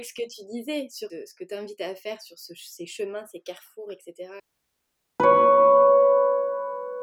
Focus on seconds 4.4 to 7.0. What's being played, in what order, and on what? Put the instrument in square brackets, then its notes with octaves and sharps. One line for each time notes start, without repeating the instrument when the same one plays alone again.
[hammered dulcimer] B4 C#5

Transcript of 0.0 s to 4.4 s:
ce que tu disais, sur ce que tu invites à faire sur ce- ces chemins, ces carrefours, etc.